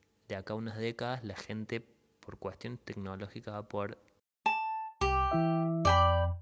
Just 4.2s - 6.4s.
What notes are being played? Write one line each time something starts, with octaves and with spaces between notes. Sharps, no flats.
A5
C2 G4
E3 E4 E5
F2 D5 G5 B5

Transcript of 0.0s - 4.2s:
de acá a unas décadas la gente por cuestiones tecnológicas va a poder